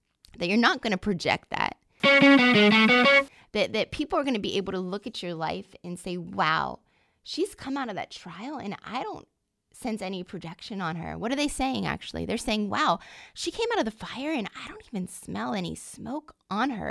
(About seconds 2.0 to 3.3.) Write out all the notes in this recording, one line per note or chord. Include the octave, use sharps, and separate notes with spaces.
C#4
C#4
B3
G#3
A3
B3
C#4